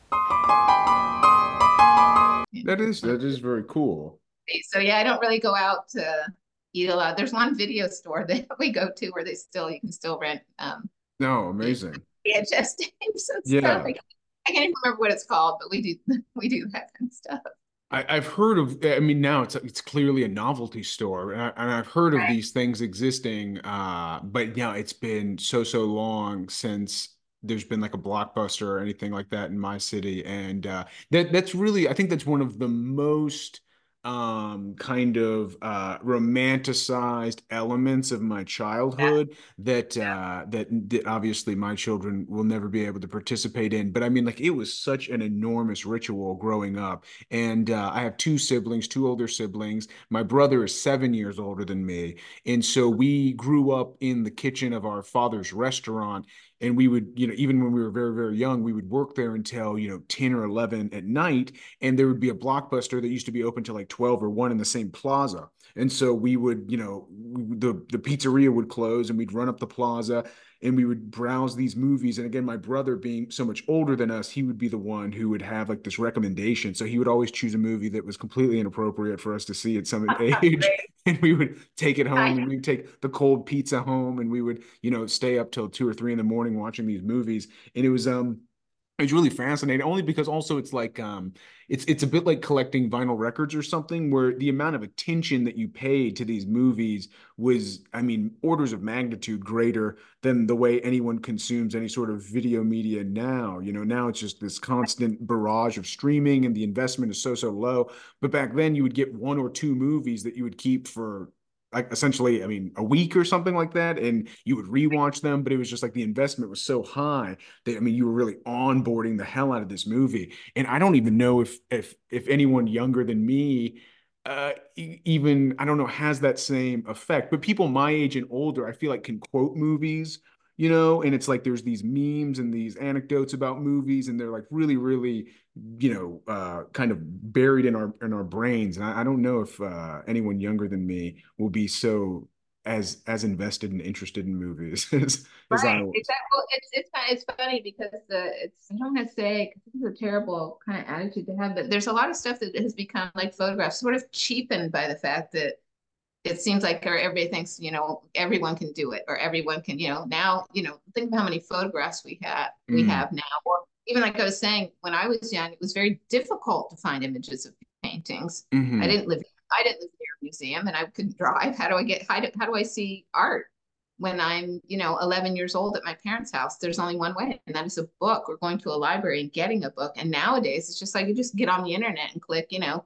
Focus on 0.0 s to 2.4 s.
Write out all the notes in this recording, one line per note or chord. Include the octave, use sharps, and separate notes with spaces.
C6 D#6
B5 D6
D6
G#5 C6
G5 B5
B5 D6
C6 D#6
B5 D6
G#5 C6
B5 D6
C6 D#6